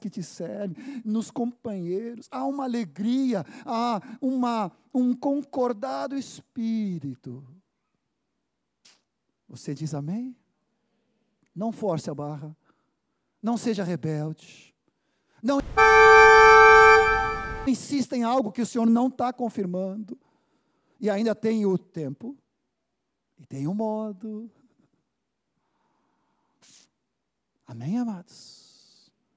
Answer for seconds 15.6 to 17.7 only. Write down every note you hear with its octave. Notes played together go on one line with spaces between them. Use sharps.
A4 G5 D6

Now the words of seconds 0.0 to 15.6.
que te servem, nos companheiros. Há uma alegria, há uma, um concordado espírito. Você diz amém? Não force a barra. Não seja rebelde. Não